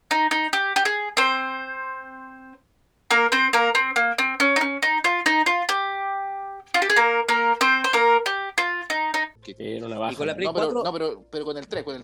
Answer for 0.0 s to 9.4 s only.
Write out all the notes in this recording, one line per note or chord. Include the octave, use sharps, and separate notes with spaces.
D#4
D#4
G4
G4
G#4
C4 C5
A#3 A#4
C4 C5
A#3 A#4
C4
A#3
C4
C#4
D#4
C#4
D#4
F4
D#4
F4
G4
F4
G4
G#4
A#3 A#4
A#3 A#4
C4 C5
C5
A#3 A#4
G4
F4
D#4
D#4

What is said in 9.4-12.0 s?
Que... Baja. Y con la Play No, pero, 4 no pero, pero con el 3, con el